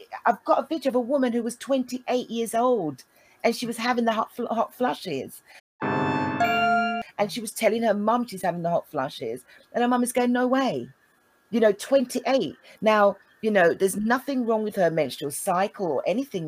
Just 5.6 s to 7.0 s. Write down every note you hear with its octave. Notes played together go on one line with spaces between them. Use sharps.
G1 G#2 C3 A5
A3 F5 F6 G#6 D7